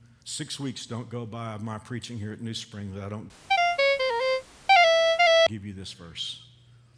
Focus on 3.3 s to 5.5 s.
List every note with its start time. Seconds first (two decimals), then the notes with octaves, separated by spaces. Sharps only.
3.51 G5
3.57 F5
3.79 C#5
4.00 C5
4.10 A#4
4.21 C5
4.69 G5
4.77 F5
4.84 E5
5.19 F5
5.26 E5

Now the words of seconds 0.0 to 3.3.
six weeks don't go by of my preaching here at New Spring that I don't